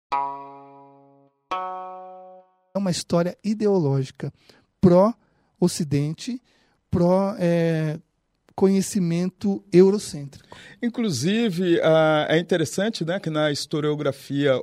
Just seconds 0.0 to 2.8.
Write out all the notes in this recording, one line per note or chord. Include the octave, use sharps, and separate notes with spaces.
C#3
F#3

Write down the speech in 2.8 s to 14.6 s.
uma história ideológica, pró-Ocidente, pró-conhecimento é, eurocêntrico. Inclusive, uh, é interessante né, que na historiografia